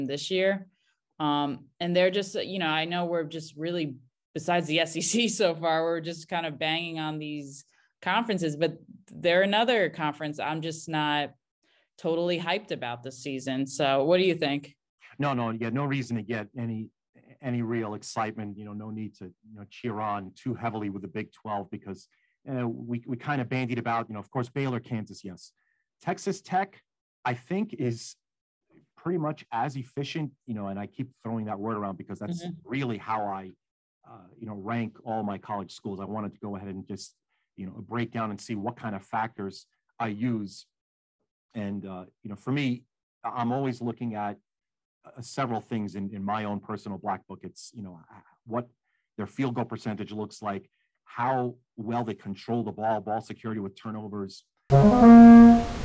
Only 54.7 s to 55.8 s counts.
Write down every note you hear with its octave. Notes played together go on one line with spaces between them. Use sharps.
C#3
G#3
B3
A#3